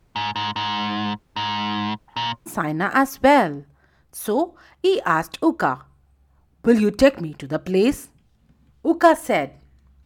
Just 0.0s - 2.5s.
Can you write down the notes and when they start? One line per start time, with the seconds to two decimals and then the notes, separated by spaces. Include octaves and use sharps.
0.16 G#2
0.36 G#2
0.56 G#2
1.36 G#2
2.16 A#2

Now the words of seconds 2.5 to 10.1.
Sina as well. So he asked Uka, Will you take me to the place? Uka said,